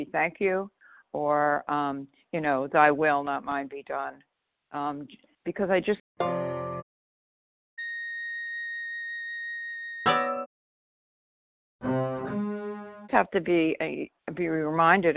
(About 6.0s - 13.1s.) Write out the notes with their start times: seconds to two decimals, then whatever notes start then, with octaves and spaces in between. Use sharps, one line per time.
6.20 F2 C3 F3 D5 F5
7.78 A#6
10.06 B3 C#5 D5 E6
11.83 C3
12.29 G#3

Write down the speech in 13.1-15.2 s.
have to be a, be reminded